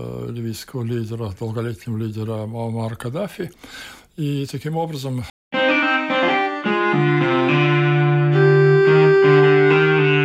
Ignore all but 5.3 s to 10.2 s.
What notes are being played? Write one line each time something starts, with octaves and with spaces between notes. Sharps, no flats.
C4 D#4
D4
C4
C4 D4
F4
G4
G#3 F4
D3
C3
D3
G4
D#3
D3
D3
D#3
D3